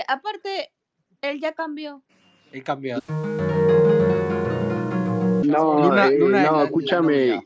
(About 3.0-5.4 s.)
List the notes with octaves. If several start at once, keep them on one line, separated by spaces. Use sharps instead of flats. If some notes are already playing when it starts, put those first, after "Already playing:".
D#3
G#3
F#2
F#2 A#4
F3 G#4
G#3 G#4
F#2
F#4
F#2
G#3 F4
B2
D#4
G#3
F4
B2
F#3 F4
A#2
F#3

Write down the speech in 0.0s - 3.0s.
Aparte, él ya cambió. Él cambió.